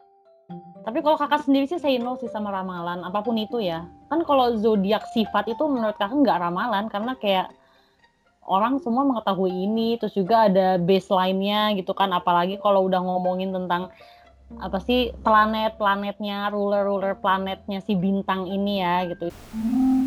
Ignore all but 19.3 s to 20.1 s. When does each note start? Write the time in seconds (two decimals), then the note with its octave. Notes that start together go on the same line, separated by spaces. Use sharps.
19.53 A3
19.60 A#3
19.67 C4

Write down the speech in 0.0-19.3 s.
tapi kalau kakak sendiri sih saya no sih sama ramalan, apa pun itu ya. Kan kalau zodiak sifat itu menurut kakak nggak ramalan karena kayak orang semua mengetahui ini, terus juga ada baseline-nya gitu kan. Apalagi kalau udah ngomongin tentang apa sih planet-planetnya, ruler-ruler planetnya si bintang ini ya gitu.